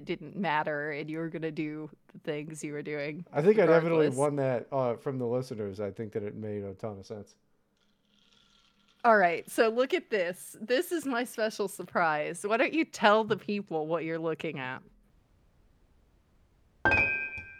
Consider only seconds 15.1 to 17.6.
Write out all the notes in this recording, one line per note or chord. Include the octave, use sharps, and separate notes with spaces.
G6
D#7
D7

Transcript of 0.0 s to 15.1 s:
didn't matter and you were gonna do the things you were doing. I think I definitely won that uh, from the listeners. I think that it made a ton of sense. All right, so look at this. This is my special surprise. Why don't you tell the people what you're looking at?